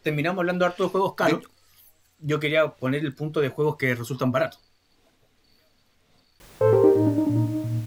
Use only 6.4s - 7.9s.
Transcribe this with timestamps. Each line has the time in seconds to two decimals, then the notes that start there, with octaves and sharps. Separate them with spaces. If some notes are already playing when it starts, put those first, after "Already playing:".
6.61 A2 A4 C5
6.73 G4 A#4
6.84 D#4 G4
6.95 A2 D#4
7.07 D4
7.18 D#4
7.27 A#2 D4
7.36 D#4
7.64 A#2